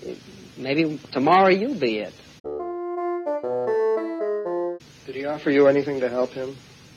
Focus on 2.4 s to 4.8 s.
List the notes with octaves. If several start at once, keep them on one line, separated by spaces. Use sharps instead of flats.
D2
F4
F4
D4
B2
A3
E4
G#3
F3